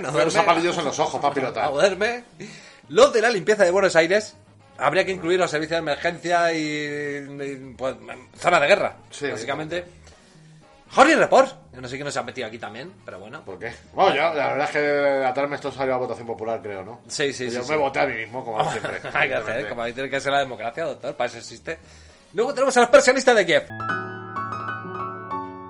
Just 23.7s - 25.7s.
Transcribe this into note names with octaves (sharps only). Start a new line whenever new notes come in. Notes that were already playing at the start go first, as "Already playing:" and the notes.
Already playing: A2 G#6
E6
F#3 D#6 F#6
A2 C#6 E6
D#6
E6
D#6 F#6
F#3
D#6
C#6 E6
F#2 A5 C#6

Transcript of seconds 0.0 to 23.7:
No duerme. los en los ojos para pilotar. No duerme. Los de la limpieza de Buenos Aires. Habría que incluir los servicios de emergencia y, y, pues, zona de guerra. Sí, básicamente. Jorge Report. Yo no sé quién nos ha metido aquí también, pero bueno. ¿Por qué? Bueno, yo, la verdad es que atarme esto salió a votación popular, creo, ¿no? Sí, sí, Yo sí, me sí. voté a mí mismo, como siempre. Hay que hacer, como tiene que ser la democracia, doctor, para eso existe. Luego tenemos a los persionistas de Kiev.